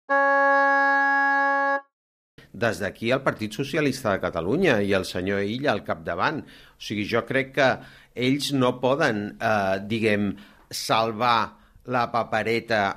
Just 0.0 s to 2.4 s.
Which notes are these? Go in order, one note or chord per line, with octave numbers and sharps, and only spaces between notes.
C#4 C#5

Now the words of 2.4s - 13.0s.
des d'aquí el Partit Socialista de Catalunya i el senyor Illa al capdavant. O sigui, jo crec que ells no poden, eh, diguem, salvar la papereta